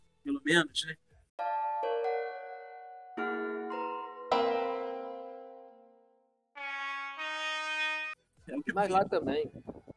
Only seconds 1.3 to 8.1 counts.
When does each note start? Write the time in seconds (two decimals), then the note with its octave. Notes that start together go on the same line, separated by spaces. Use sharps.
1.39 D5 F5 A5
1.83 A#4 C#5 D5
2.04 F#5
3.17 A#3 E4 F#4 G#4 F#5 F6
3.70 B4 A#5 C6
4.31 A#3 C4 B4
6.56 C#4
7.19 D#4